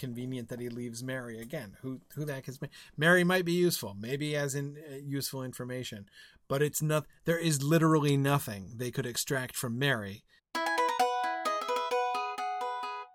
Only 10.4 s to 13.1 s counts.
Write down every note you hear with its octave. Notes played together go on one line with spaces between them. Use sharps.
E4 E5
G#5
B4 B5
A#5
B4 F#5
E4
G#4 D#5
E5
B4
E5
B4 F#5
G#4
G#4 F#5
B4
G#4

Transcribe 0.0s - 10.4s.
convenient that he leaves Merry again. Who who the heck is Merry? Might be useful, maybe as in uh, useful information, but it's not. There is literally nothing they could extract from Merry